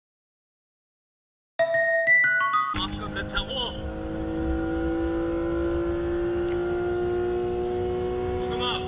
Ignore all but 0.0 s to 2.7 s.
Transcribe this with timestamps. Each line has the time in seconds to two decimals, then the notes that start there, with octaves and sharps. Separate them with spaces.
1.59 E5
1.74 A#6
2.07 B6
2.24 F#6
2.41 C#6
2.53 D#6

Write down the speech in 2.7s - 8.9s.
macht komplett Terror. Guck mal,